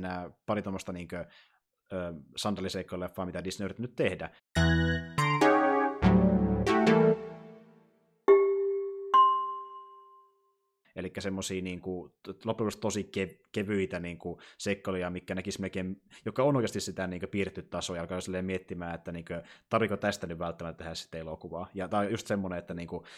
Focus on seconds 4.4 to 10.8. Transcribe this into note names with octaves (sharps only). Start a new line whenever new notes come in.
E2 E3 F#6 G#6 A#6
D3 A#5 C6 D7
C#4 D#4 G4 G#4 C#5 F#5
D2 A2 F#3 G3
A3 E4 F#4 G4
E3 G3 A3 A#3 A4
G4
C6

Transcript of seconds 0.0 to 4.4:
nämä pari tuommoista niin sandaliseikkoileffaa, mitä Disney yritti tehdä.